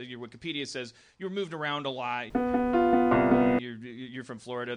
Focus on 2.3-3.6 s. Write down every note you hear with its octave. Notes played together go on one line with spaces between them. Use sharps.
B3
B3
F4
B3
C2
B3